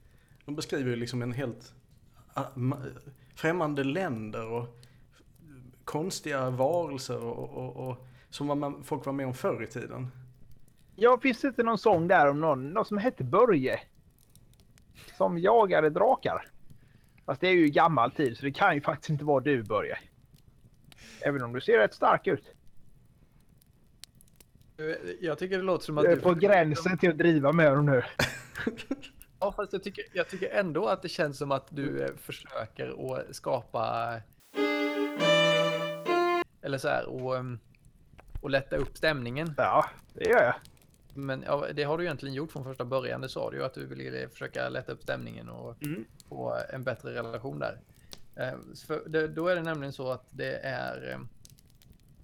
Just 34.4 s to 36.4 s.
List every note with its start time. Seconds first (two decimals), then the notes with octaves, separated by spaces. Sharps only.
34.54 D4 G#4
35.17 E3 D5
36.05 F4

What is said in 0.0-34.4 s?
De beskriver ju liksom en helt ma- främmande länder och konstiga varelser och, och, och som vad man, folk var med om förr i tiden. Ja, finns det inte någon sång där om någon, någon som hette Börje? Som jagade drakar. Fast det är ju gammal tid så det kan ju faktiskt inte vara du Börje. Även om du ser rätt stark ut. Jag tycker det låter som att Du är du... på gränsen till att driva med dem nu. Ja, fast jag tycker, jag tycker ändå att det känns som att du eh, försöker att skapa,